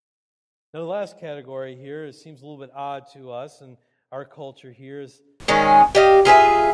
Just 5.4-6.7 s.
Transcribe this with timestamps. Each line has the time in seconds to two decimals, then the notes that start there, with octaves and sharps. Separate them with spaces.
5.48 D#3 G#3 C#4
5.95 G4 D#5 F5
6.25 F4 G#4 B4 E5